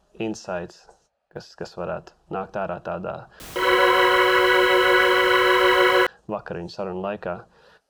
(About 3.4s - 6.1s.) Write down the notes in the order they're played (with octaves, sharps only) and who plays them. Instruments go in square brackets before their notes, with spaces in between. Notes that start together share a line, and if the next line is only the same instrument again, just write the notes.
[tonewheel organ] F#4 B4 C#5 B5 C6 E6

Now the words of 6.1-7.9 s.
vakariņu sarunu laikā,